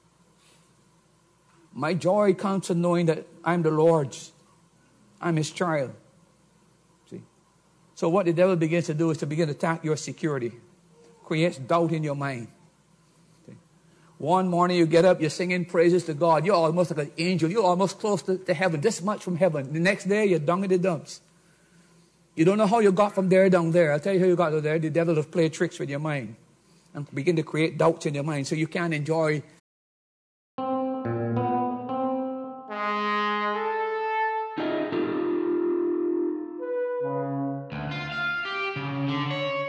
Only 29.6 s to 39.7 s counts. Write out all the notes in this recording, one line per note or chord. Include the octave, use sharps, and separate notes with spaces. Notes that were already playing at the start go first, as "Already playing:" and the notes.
C4
A#2
B3
C4
G#3
A4
D#4 F4 G#4 D#5 E5
D#4 F4 G4 A4
B4
C#3
D2
F4
F5
G4
C#3
D3
C#5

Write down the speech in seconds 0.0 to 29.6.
My joy comes from knowing that I'm the Lord's, I'm His child. See? So, what the devil begins to do is to begin to attack your security, creates doubt in your mind. One morning you get up, you're singing praises to God. You're almost like an angel. You're almost close to, to heaven, this much from heaven. The next day, you're down in the dumps. You don't know how you got from there down there. I'll tell you how you got to there. The devil will play tricks with your mind and begin to create doubts in your mind so you can't enjoy.